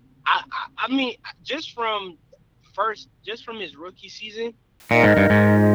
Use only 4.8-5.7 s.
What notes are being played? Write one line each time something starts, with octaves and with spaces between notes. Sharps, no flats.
A#2 D#4 A#4 D#5
G#2
G2
G#2
F4 G#4 D#5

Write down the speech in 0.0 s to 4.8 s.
I, I I mean, just from first, just from his rookie season,